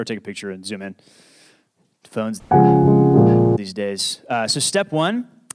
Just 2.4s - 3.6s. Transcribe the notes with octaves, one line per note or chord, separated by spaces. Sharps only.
C#3 F3 G#3 F#5 G#5
C#3 F3 G#3
A#2 F3 G#3